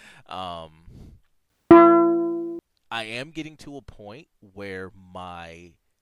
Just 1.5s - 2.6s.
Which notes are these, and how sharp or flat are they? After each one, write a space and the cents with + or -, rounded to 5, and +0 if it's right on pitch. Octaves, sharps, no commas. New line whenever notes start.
E4 +45